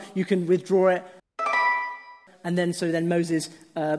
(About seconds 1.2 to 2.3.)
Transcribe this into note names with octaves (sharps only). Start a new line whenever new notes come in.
E5
D6
B5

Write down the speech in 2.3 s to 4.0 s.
And then, so then Moses uh,